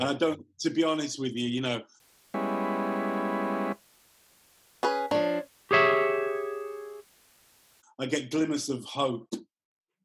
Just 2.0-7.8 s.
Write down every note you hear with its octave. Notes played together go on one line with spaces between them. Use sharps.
G3 G#3 B3 C#4 E4
C#4 G#4 B4
F3 D4 C#5
G4 G#4 C#5 E5